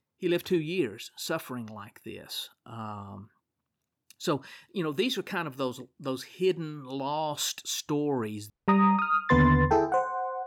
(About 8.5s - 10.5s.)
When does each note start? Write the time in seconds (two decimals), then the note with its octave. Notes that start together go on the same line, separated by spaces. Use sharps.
8.68 G3 A#5 D#6
8.99 D#6 F6
9.29 D#2 D3 B3 B4 C6 A6
9.71 E4 G#4 A4 G5
9.92 C5 F#5